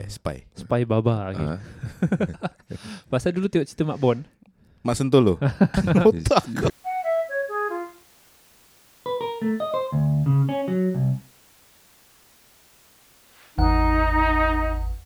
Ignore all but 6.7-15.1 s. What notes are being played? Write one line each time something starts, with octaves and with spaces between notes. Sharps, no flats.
F#5
E5
C#5
G#4
F4
B4
A#4
A3
D#5
C5
D2
C#3
C#4
F#3
C2
G#1 E2 D#4 F#5